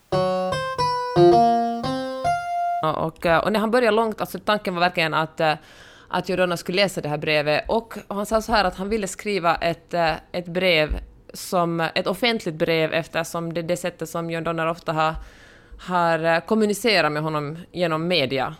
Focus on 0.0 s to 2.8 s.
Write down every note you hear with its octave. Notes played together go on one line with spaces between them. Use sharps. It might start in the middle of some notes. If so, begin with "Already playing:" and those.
F#3
C5
B4
F3
A#3
C4
F5